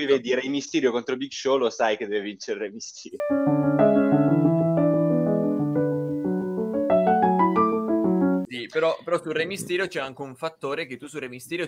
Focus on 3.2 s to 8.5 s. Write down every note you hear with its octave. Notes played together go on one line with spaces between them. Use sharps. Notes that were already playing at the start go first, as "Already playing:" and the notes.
Already playing: D5
C#4
D3
C#4
G#3 E5
C#4
D3
E3
E3
E3
D4 D5
E3
B3
G#3
D4
D3
D3 B4
D4
D4
F#3
F#3
A3
D4 C#5
F#3 E5
A3 F#5
F#3 G#5
E4 B5
A3 D6
A3
E4
F#3
C#4